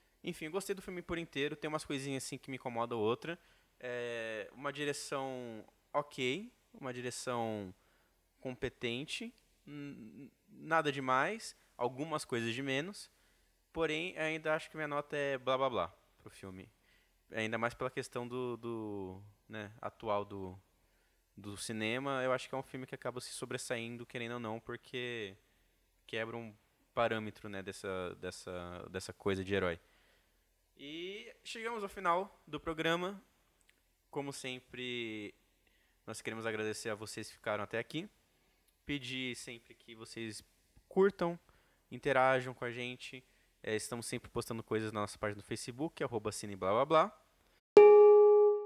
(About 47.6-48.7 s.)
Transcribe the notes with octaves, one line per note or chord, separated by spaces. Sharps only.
G#4